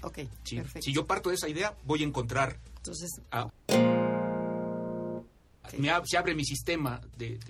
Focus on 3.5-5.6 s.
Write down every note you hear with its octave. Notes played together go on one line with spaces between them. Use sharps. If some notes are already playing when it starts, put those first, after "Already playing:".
A#2 F3 G#3